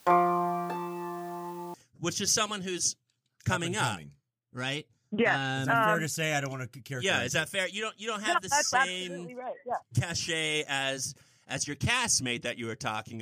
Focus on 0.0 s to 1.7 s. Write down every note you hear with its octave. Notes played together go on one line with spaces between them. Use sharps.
F3 D6
A5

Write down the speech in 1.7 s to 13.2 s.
which is someone who's coming Up coming. right? yeah. Is Um, that fair Um, to say? I don't want to characterize. Yeah, is that fair? You don't you don't have Yeah, the same right. Yeah. cachet as as your castmate that you were talking